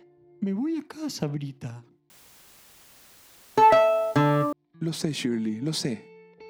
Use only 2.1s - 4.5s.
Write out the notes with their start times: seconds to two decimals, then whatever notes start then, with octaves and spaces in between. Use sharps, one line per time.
3.57 A4
3.72 E5
4.16 D3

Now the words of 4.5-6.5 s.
Lo sé, Shirley, lo sé.